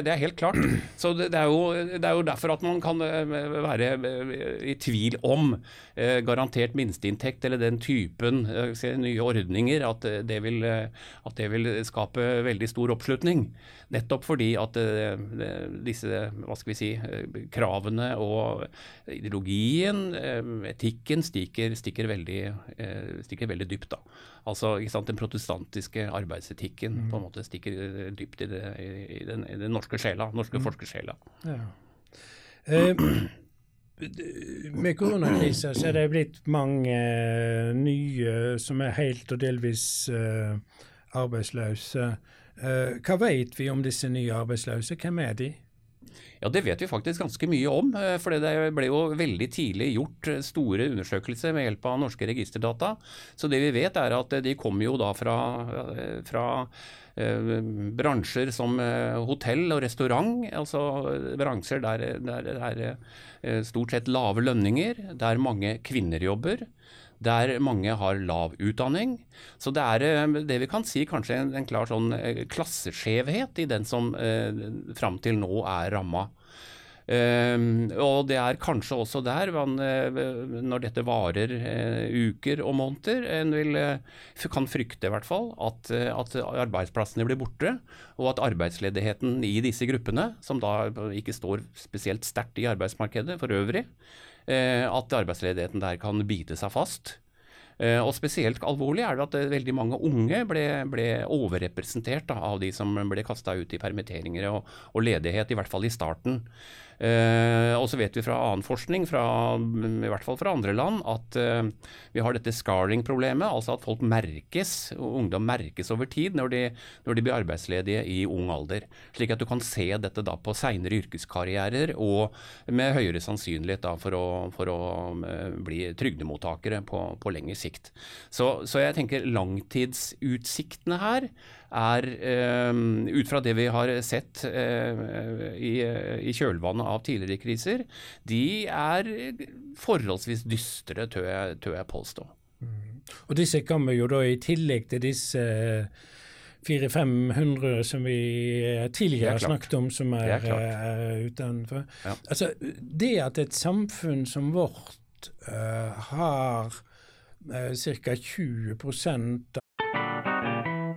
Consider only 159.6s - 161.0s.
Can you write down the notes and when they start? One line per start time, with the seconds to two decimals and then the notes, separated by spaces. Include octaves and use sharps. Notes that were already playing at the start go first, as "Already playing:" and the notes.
159.80 A4
159.94 A#2 D3 F#3 G3 D4 B5
160.25 G3 C4 D#4 F#4
160.42 A#2 C#3 G3 G4
160.65 E3 B5